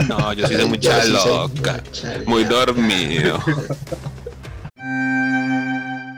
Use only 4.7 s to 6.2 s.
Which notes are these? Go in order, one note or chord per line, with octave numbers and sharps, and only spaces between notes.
C3 G5